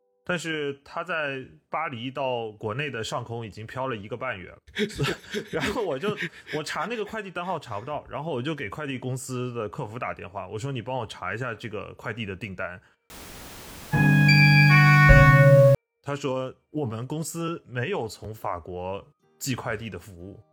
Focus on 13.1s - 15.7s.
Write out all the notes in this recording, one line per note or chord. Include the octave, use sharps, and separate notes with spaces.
D3 G3 C4 G#5
D7
F#4
C3 C#5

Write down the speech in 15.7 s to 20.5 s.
他说我们公司没有从法国寄快递的服务。